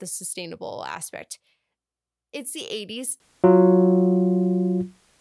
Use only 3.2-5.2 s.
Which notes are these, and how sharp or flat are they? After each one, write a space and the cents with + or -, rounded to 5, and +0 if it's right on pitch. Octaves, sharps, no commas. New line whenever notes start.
F#3 +0 F4 +0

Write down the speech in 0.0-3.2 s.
the sustainable aspect. It's the 80s.